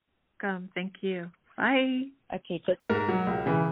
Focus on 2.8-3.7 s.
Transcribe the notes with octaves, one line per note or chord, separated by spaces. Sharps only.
G#2 A#4
F#3
C#2
C#3 E3